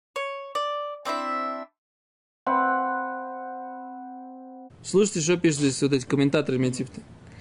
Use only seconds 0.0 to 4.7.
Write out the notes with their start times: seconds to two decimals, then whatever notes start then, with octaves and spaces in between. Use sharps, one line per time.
0.16 C#5
0.55 D5
1.05 C4 D4 E4 E5
2.46 C4 F#5 B5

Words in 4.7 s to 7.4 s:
Слушайте, что пишут здесь вот эти комментаторы Метифта.